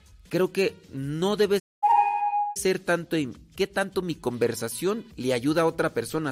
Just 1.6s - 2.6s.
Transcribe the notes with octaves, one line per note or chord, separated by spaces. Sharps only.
G#5
A#5
G#5